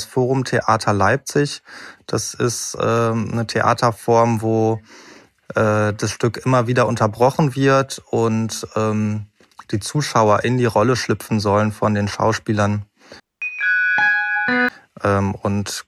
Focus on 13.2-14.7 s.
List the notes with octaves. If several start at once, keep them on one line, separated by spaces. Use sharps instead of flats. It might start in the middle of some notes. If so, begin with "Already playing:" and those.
D#7
F#6 G#6 D7
G#5
B3 A6 C7